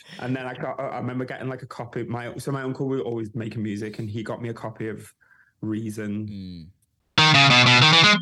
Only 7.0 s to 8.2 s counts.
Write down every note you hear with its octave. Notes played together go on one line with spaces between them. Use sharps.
D#3
C#3
B2
B2
D#3
E3
G#3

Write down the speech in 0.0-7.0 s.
And then I got I remember getting like a copy. My so my uncle was always making music, and he got me a copy of Reason Mm.